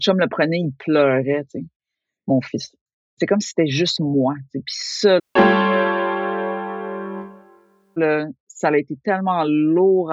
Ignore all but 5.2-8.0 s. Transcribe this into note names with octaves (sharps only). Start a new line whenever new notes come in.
G3 F4 G4 A4 C#5